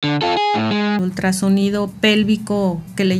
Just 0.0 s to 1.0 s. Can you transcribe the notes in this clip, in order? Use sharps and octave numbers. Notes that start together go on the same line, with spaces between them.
D3
F4 A4
G#4
A2
G#3